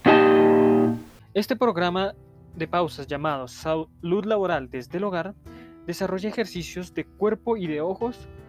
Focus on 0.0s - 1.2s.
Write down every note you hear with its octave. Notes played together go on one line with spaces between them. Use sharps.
A#2 D#4 G4 D#5 A5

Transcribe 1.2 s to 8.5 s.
Este programa de pausas llamado Salud Laboral desde el Hogar desarrolla ejercicios de cuerpo y de ojos